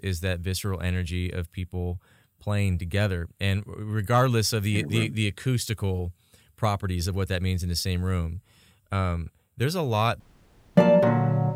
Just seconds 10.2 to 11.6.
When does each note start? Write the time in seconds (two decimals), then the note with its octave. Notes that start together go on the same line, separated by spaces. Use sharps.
10.77 F3 F#3 A#3 D5 A5
11.02 A#2 D3 F#3